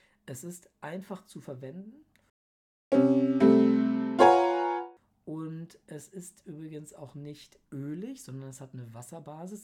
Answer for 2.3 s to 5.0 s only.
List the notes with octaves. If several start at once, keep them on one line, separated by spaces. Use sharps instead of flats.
C3 C#4
C3 G3 A3 C4
F4 B4 C#5 F#5 G#5 A#5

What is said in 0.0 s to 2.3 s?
Es ist einfach zu verwenden